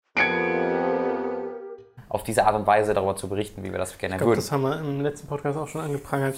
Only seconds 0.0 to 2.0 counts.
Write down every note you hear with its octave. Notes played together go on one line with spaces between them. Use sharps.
F2 F3 B3 G4 A#4 G#6 C#7 D7